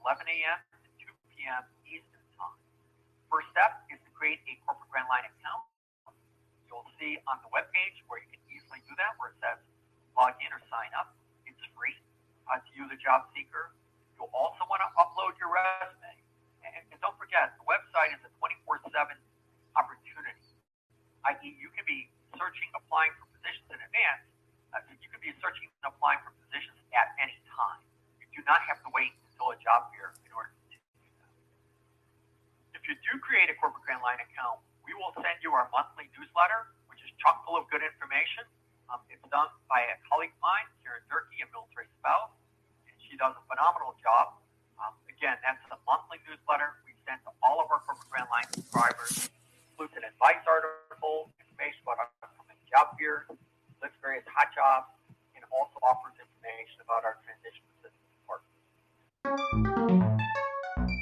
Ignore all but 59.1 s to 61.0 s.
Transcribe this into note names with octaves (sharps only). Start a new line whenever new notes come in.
C#4
D6
A1
G4
A#3
F#3
A2
A5
C#5
F#5
B1
D7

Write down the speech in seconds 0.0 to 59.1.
11 a.m. to 2 p.m. Eastern Time. First step is to create a corporate Gray online account. You'll see on the webpage where you can easily do that, where it says log in or sign up. It's free uh, to you, the job seeker. You'll also want to upload your resume. And, and don't forget, the website is a 24 7 opportunity, i.e., you can be searching, applying for positions in advance. Uh, you can be searching and applying for positions at any time. You do not have to wait until a job fair in order to do that. If you do create a corporate Gray online account, we will send you our monthly newsletter, which is chock full of good information. Um, it's done by a colleague of mine, Karen Durkee, a military spouse, and she does a phenomenal job. Um, again, that's a monthly newsletter we send to all of our corporate Gray online subscribers. Includes an advice article, information about upcoming job fairs, lists various hot jobs, and also offers information about our transition assistance department.